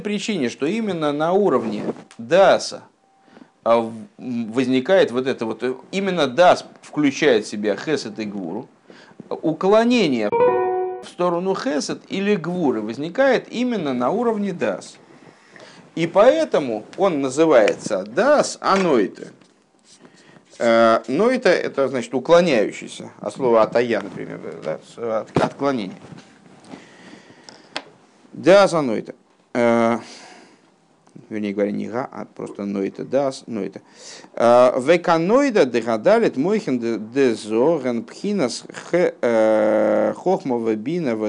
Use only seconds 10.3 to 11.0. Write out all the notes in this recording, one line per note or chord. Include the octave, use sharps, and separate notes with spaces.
A#4
B4
F#4